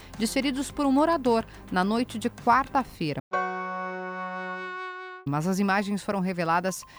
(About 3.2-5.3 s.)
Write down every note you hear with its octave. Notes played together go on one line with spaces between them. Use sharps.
F#3 F#4 B4 C#5 F#5 C#6